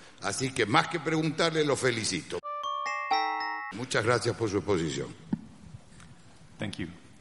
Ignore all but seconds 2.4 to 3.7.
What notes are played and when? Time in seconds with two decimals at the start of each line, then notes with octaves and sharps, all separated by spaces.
2.44 D5
2.63 D5 C#6
2.86 G#5 A#6 C7 E7
3.11 D#4 A4 G5 G#5 A#5 E6 B6
3.40 A#6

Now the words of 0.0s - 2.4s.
Así que más que preguntarle, lo felicito.